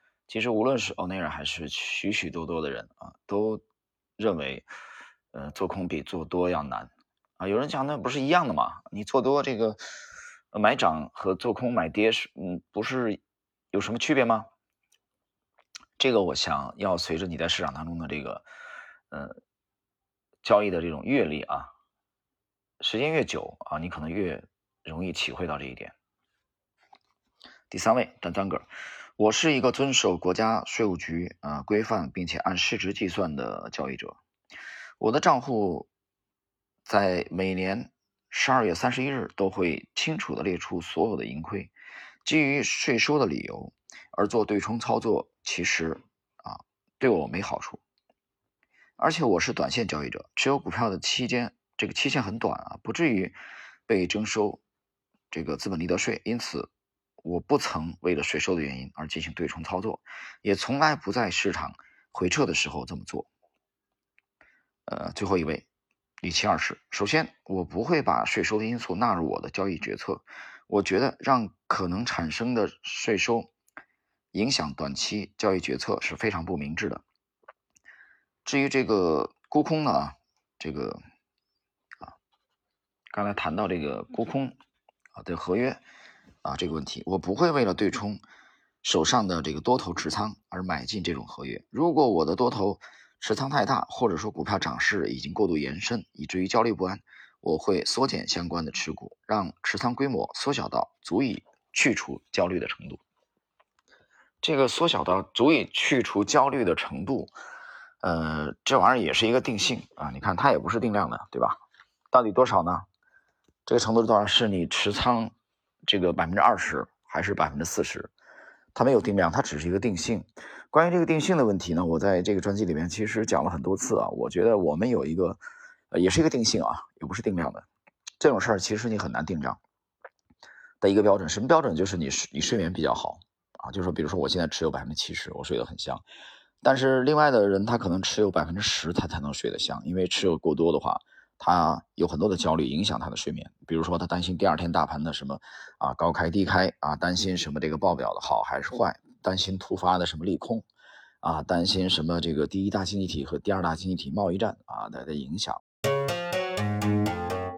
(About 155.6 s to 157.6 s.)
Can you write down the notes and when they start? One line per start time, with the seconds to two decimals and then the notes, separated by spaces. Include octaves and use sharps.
155.84 C#3
156.08 F3
156.33 F#3
156.57 G#2
156.82 G#2
157.06 F2
157.30 F#2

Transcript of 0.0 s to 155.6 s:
其实无论是奥尼尔还是许许多多的人啊，都认为，呃，做空比做多要难啊。有人讲那不是一样的吗？你做多这个买涨和做空买跌是嗯，不是有什么区别吗？这个我想要随着你在市场当中的这个，呃，交易的这种阅历啊，时间越久啊，你可能越容易体会到这一点。第三位，丹丹哥，我是一个遵守国家税务局啊规范并且按市值计算的交易者，我的账户在每年十二月三十一日都会清楚的列出所有的盈亏，基于税收的理由而做对冲操作。其实啊，对我没好处，而且我是短线交易者，持有股票的期间，这个期限很短啊，不至于被征收这个资本利得税。因此，我不曾为了税收的原因而进行对冲操作，也从来不在市场回撤的时候这么做。呃，最后一位李奇二世，首先，我不会把税收的因素纳入我的交易决策。我觉得让可能产生的税收。影响短期交易决策是非常不明智的。至于这个沽空呢，这个，刚才谈到这个沽空啊的合约啊这个问题，我不会为了对冲手上的这个多头持仓而买进这种合约。如果我的多头持仓太大，或者说股票涨势已经过度延伸，以至于焦虑不安，我会缩减相关的持股，让持仓规模缩小到足以去除焦虑的程度。这个缩小到足以去除焦虑的程度，呃，这玩意儿也是一个定性啊。你看它也不是定量的，对吧？到底多少呢？这个程度是多少？是你持仓这个百分之二十还是百分之四十？它没有定量，它只是一个定性。关于这个定性的问题呢，我在这个专辑里面其实讲了很多次啊。我觉得我们有一个，也是一个定性啊，也不是定量的。这种事儿其实你很难定账的一个标准，什么标准？就是你睡你睡眠比较好。啊，就是说，比如说，我现在持有百分之七十，我睡得很香，但是另外的人他可能持有百分之十，他才能睡得香，因为持有过多的话，他有很多的焦虑，影响他的睡眠。比如说，他担心第二天大盘的什么啊高开低开啊，担心什么这个报表的好还是坏，担心突发的什么利空啊，担心什么这个第一大经济体和第二大经济体贸易战啊的的影响。